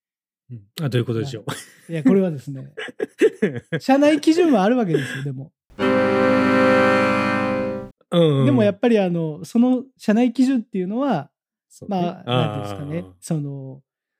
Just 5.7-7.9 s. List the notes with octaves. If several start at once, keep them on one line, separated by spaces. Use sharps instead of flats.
G#2 C3 G3 C4 G4